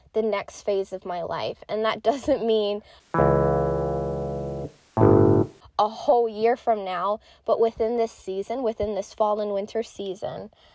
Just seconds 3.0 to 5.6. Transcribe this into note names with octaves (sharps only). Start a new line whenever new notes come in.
C#2 E3
G1 A2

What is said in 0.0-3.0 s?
the next phase of my life. And that doesn't mean